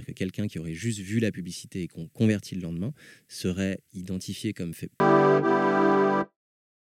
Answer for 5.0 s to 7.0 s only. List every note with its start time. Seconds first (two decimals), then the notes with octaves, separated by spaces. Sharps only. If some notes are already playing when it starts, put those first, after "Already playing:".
Already playing: D3 G3 B3 E4 G4
5.42 D3 G3 B3 E4 G4